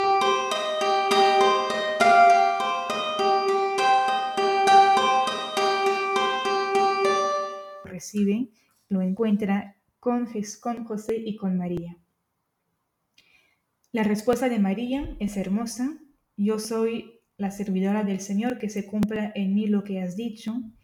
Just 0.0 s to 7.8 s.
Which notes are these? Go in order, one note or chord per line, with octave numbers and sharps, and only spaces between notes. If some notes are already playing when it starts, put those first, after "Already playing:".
Already playing: G4
C5
D#5
G4
G4 D#5
C5
D#5
G4 F5
G4
C5
D#5
G4
G4
C5 G5
D#5
G4
G4 G5
C5
D#5
G4
G4
C5
G4
G4
D5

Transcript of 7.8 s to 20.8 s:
recibe, lo encuentra con, con José y con María. La respuesta de María es hermosa. Yo soy la servidora del Señor, que se cumpla en mí lo que has dicho.